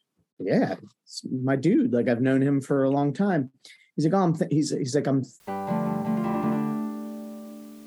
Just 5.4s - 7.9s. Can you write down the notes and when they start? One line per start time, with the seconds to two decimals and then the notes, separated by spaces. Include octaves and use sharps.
5.47 G2 G4 B4
5.67 D3 F3 A3
5.86 G2
6.05 D3 F3 A3
6.17 F4
6.24 F2 E4 G4
6.33 D4 F4
6.42 D3 A3 E4
6.52 D4